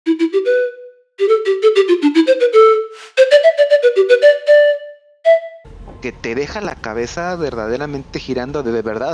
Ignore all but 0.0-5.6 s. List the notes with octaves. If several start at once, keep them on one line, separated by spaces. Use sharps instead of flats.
E4
E4
G4
B4
G4
A4
G4
A4
G4
F4
D4
E4
C5
B4
A4
C5
D5
E5
D5
D5
B4
G4
B4
D5
D5
E5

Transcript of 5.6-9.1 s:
que te deja la cabeza verdaderamente girando de, verdad.